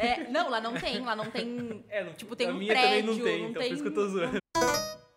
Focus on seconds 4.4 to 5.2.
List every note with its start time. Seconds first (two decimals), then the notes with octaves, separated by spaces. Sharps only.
4.55 E4
4.61 B3
4.68 D4
4.74 D#5